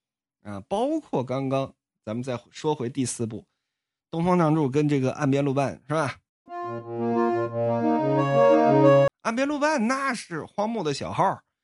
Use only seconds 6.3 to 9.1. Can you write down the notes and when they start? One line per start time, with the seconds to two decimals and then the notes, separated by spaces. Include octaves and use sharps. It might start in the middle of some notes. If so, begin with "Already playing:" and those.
6.48 F4
6.65 A#2
6.82 A#2
6.99 A#3
7.15 F4
7.32 A#2
7.49 A#2
7.66 A#3
7.83 D#4
7.99 C#3
8.17 C#5
8.33 A#3
8.50 D#4
8.66 C#3
8.83 C#5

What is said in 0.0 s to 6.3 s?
啊，包括刚刚咱们再说回第四部，东方仗助跟这个岸边路伴是吧？